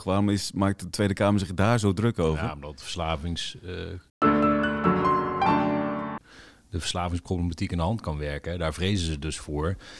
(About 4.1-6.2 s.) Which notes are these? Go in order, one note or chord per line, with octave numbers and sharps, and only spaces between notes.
D2 D3 A3 D4 E6
E6
F#6
F#1 F#2 D3 F#3 E6
C6
G5
F#2 D3 A3 D4 A5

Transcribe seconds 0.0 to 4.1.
Waarom is, maakt de Tweede Kamer zich daar zo druk over? Ja, omdat verslavings,